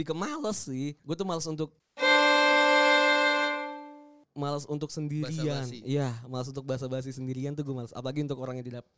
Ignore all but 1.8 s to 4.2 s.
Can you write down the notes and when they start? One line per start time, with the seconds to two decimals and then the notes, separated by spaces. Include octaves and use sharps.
2.01 D4 C5